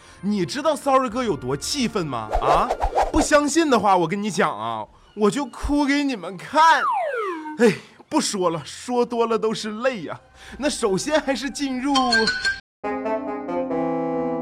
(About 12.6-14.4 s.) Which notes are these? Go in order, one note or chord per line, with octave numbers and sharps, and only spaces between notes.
G#3 C4
A3 D4
G#3 D4
F3 C4
E3 C4
B3